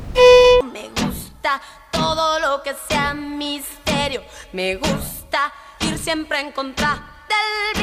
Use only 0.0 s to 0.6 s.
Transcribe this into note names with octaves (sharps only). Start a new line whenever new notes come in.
B4